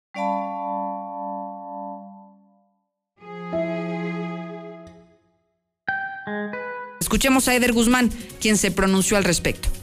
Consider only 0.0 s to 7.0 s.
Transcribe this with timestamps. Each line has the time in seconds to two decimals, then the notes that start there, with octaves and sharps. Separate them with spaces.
0.14 G3 C#4 D5 F5 A5 B5
3.19 F3 G#4
3.52 E4 E5
5.89 G5
6.27 G#3
6.53 B4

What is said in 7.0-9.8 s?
Escuchemos a Eder Guzmán, quien se pronunció al respecto.